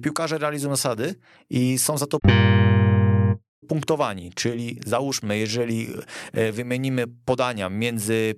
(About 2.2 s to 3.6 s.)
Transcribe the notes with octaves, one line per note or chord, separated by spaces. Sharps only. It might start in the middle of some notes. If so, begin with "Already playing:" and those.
G2 A#2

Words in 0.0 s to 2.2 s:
piłkarze realizują zasady i są za to